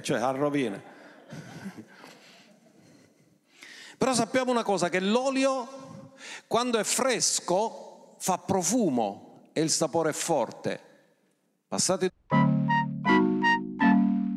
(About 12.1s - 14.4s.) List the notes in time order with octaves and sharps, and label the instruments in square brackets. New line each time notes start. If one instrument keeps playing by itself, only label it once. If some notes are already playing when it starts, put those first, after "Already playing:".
[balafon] D3 F#3 A3 C4 [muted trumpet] B5
[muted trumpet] A#5
[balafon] G3 B3 D#4 F#4 [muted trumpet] B5
[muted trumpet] A#5
[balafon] G3 A#3 C#4 [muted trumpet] A5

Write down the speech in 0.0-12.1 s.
cioè a rovine. Però sappiamo una cosa, che l'olio quando è fresco fa profumo e il sapore è forte. Passati